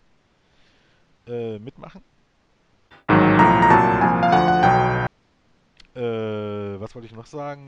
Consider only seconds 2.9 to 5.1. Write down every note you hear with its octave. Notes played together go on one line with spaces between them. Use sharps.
A1 G#2 D#3 F#3
B1 A2 F3 A#5
A#5
C2 A#2 F#3 A5
C2 A#2 F3 G#5
F5
D2 D3 F3 F#5
F#5
B1 B2 F#3 G5